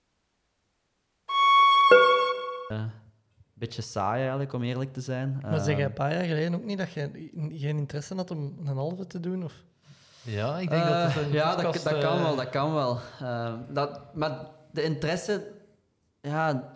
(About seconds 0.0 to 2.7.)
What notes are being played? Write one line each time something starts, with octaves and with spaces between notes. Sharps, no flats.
C#6
B4